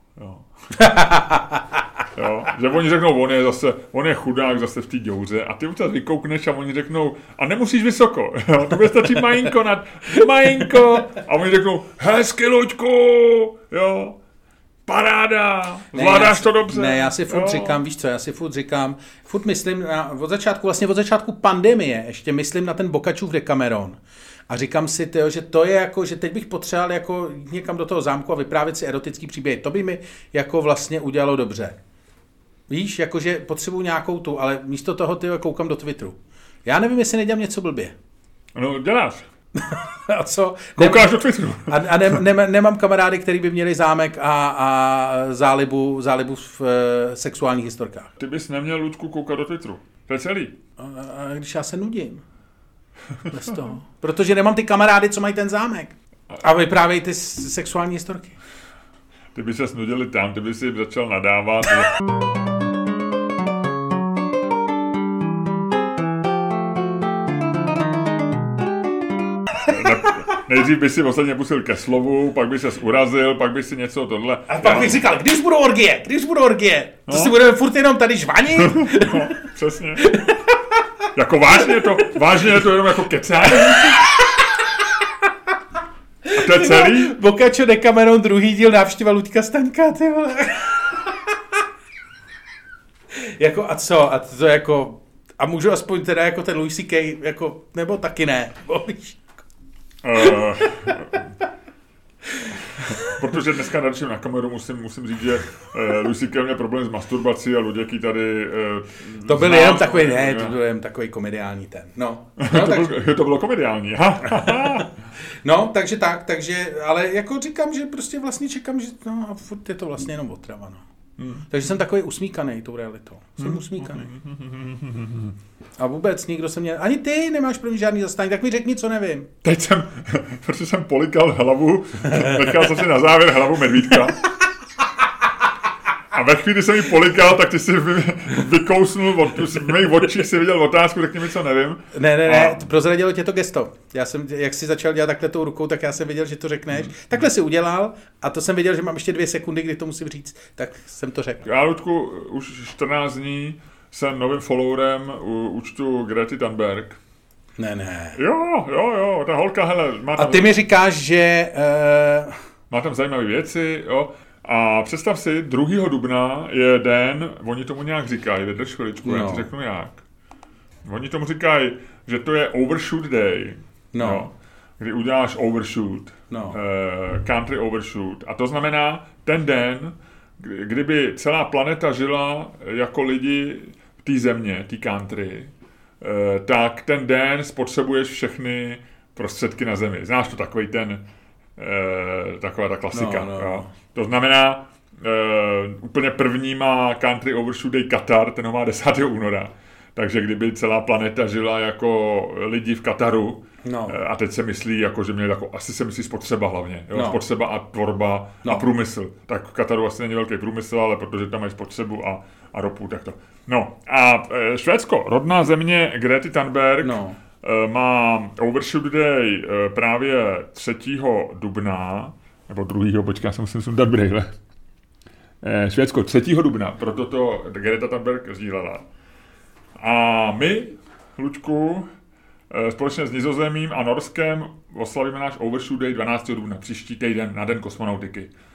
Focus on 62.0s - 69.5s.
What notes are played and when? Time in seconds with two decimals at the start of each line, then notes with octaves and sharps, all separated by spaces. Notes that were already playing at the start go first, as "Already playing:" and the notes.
Already playing: G3
62.08 A#2 A#4
62.21 B4
62.35 G3 C#5
62.47 D5
62.60 D4 C#5
62.74 C#5
62.87 G#3 C#5
63.00 C#5
63.12 D4 C5
63.30 C#5
63.38 F#3
63.47 D5
63.64 C#3 C#5
63.91 F#3
64.17 D4 C#5
64.33 C5
64.43 G3
64.51 A#4
64.68 D4 A4
64.94 G3
65.21 E3
65.46 G3
65.72 C4 G#4
65.98 E3
66.24 F3 G4
66.51 A3
66.76 F3 F#4
67.02 A3 G4
67.28 D3 F4
67.41 E4
67.54 F3 E4
67.67 D#4
67.76 E4
67.80 D#3 D#4
67.93 E4
68.06 G#3 D#4
68.19 D4
68.32 B2
68.58 G#3 F#4
68.66 G4
68.84 D4 F#4
69.01 F4
69.10 G3
69.19 F4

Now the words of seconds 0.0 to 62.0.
Jo. Jo? Že oni řeknou, on je zase, on je chudák zase v té děuře a ty občas vykoukneš a oni řeknou, a nemusíš vysoko, jo? to bude stačí majinko nad, majinko a oni řeknou, hezky Luďku, jo, paráda, zvládáš to dobře. Ne, já si furt jo. říkám, víš co, já si furt říkám, furt myslím na, od začátku, vlastně od začátku pandemie, ještě myslím na ten Bokačův Decameron. A říkám si, tyjo, že to je jako, že teď bych potřeboval jako někam do toho zámku a vyprávět si erotický příběh. To by mi jako vlastně udělalo dobře. Víš, jakože potřebuju nějakou tu, ale místo toho ty koukám do Twitteru. Já nevím, jestli nedělám něco blbě. No, děláš. a co? Koukáš do Twitteru. a, a ne, ne, nemám kamarády, který by měli zámek a, a zálibu, zálibu v e, sexuálních historkách. Ty bys neměl, Ludku, koukat do Twitteru. To je celý. A, a když já se nudím. Bez toho. Protože nemám ty kamarády, co mají ten zámek. A vyprávějí ty sexuální historky ty by se snudili tam, ty by si začal nadávat.